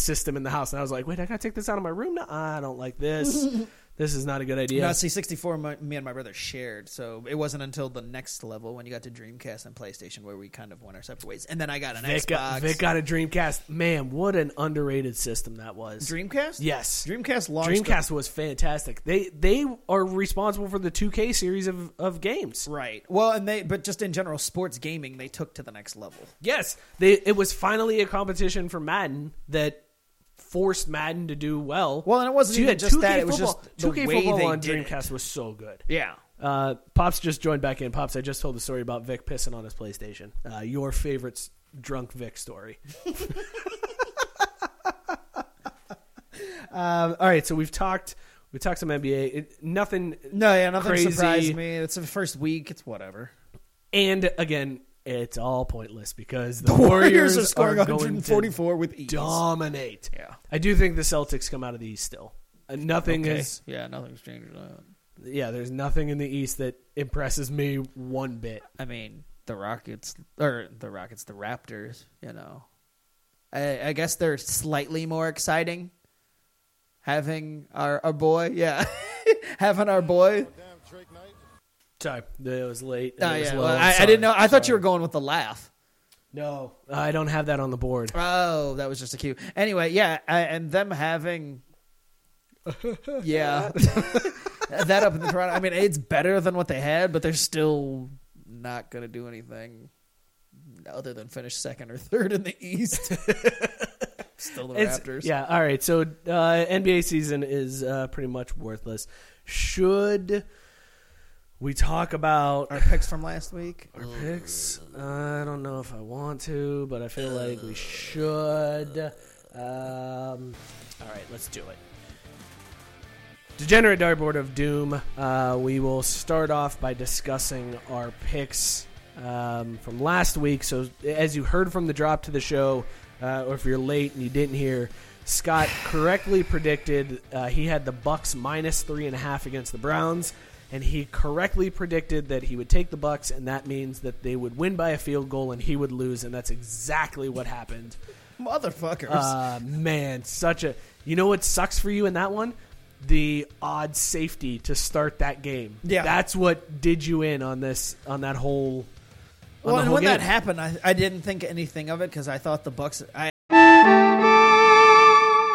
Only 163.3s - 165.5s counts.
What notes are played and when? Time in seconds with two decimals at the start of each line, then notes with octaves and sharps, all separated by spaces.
163.53 E4 A5
163.86 A3 G4
164.21 A4 D6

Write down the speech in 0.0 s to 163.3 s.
system in the house. And I was like, wait, I gotta take this out of my room now. I don't like this. this is not a good idea. No, see, 64, my, me and my brother shared, so it wasn't until the next level when you got to Dreamcast and PlayStation where we kind of went our separate ways. And then I got an Vic Xbox. got, Vic got a Dreamcast. Man, what an underrated system that was. Dreamcast? Yes. Dreamcast launched. Dreamcast was fantastic. They they are responsible for the 2K series of, of games. Right. Well, and they, but just in general, sports gaming they took to the next level. Yes, they it was finally a competition for Madden that forced Madden to do well. Well, and it wasn't So even just 2K that, it was just the 2K way football they on did Dreamcast it. was so good. Yeah. Uh, Pops just joined back in. Pops, I just told the story about Vic pissing on his PlayStation. Uh, your favorite drunk Vic story. um, all right, so we've talked. We talked some NBA. It, nothing. No, yeah, nothing crazy. surprised me. It's the first week. It's whatever. And again, it's all pointless because the, The Warriors Warriors, are scoring going 144 to with ease. dominate. Yeah. I do think the Celtics come out of the East still. Uh, nothing Okay. is. Yeah, nothing's changed. Yeah, there's nothing in the East that impresses me one bit. I mean, the Rockets or the Rockets, the Raptors. You know, I, I guess they're slightly more exciting. Having our our boy, yeah, having our boy. Sorry, it was late. Oh, It was yeah. low. Well, I, I Sorry. didn't know. I thought you Sorry. were going with the laugh. No, I don't have that on the board. Oh, that was just a cue. Anyway, yeah, I, and them having, yeah, that up in the Toronto. I mean, it's better than what they had, but they're still not going to do anything other than finish second or third in the East. still the It's- Raptors. Yeah. All right. So uh, NBA season is uh, pretty much worthless. Should we talk about Our picks from last week. our picks? I don't know if I want to, but I feel like we should. Um, all right, let's do it. Degenerate Dartboard of Doom. Uh, we will start off by discussing our picks um, from last week. So, as you heard from the drop to the show, uh, or if you're late and you didn't hear, Scott correctly predicted uh, he had the Bucs minus three and a half against the Browns, and he correctly predicted that he would take the Bucs, and that means that they would win by a field goal and he would lose, and that's exactly what happened. Motherfuckers. Uh, man, such a. You know what sucks for you in that one? The odd safety to start that game. Yeah. that's what did you in on this on that whole. well, and when that happened, I, I didn't think anything of it because I thought the Bucs. I